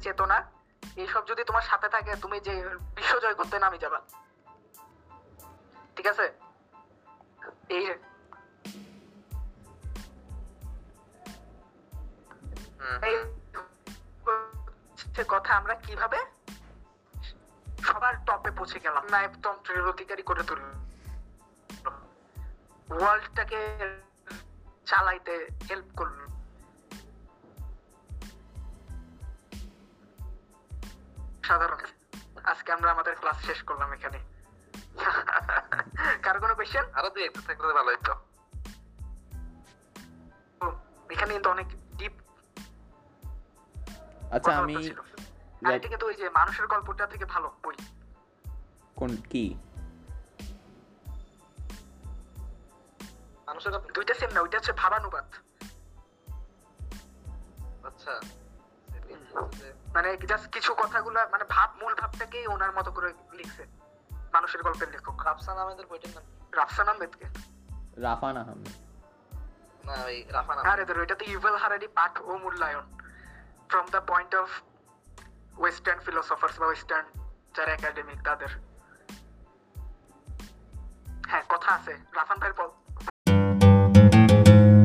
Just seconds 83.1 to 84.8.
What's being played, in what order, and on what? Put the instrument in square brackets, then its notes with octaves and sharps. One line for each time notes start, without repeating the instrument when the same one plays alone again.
[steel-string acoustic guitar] G2
G2
G#2
A2
G#2
G#2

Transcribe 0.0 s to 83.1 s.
চেতনা এইসব যদি তোমার সাথে থাকে তুমি যে বিশ্ব জয় করতে নামি যাবা। ঠিক আছে? এই এই কথা আমরা কীভাবে সবার টপে পৌঁছে গেলাম। নায়কতন্ত্রের অধিকারী করে তুলল ওয়ার্ল্ডটাকে চালাইতে হেল্প করল। সাধারণ। আজকে আমরা আমাদের ক্লাস শেষ করলাম এখানে। কার কোনো কোয়েশ্চেন আরও দুই একটা থাকলে ভালো হতো এখানে কিন্তু অনেক ডিপ আচ্ছা আমি আর এটা কিন্তু ওই যে মানুষের গল্পটা থেকে ভালো বই। কোন কি? মানুষের দুইটা সেম না ওইটা হচ্ছে ভাবানুবাদ। আচ্ছা। মানে জাস্ট কিছু কথাগুলো মানে ভাব মূল ভাবটাকেই ওনার মতো করে লিখছে। মানুষের গল্পের লেখক। রাফসান আহমেদের বইটার নাম কি? রাফসান আহমেদকে? রাফান আহমেদ। না ওই রাফান আহমেদ। আরে আহমেদ ধরো এটা তো ইভেল হারারি পাঠ ও মূল্যায়ন। From the point of western philosophers বা ওয়েস্টার্ন যারা একাডেমিক তাদের। হ্যাঁ কথা আছে। রাফান ভাইয়ের বল-